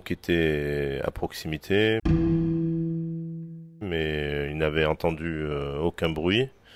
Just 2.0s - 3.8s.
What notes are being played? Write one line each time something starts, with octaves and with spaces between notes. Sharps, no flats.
E3 E4